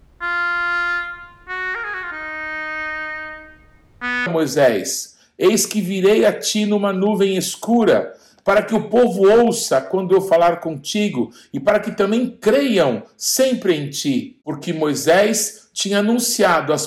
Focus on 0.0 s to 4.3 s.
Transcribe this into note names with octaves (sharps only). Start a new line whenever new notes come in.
F4
F#4
A#4
G#4
F#4
F4
D#4
B3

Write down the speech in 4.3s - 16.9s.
Moisés: Eis que virei a ti numa nuvem escura, para que o povo ouça quando eu falar contigo, e para que também creiam sempre em ti, porque Moisés tinha anunciado as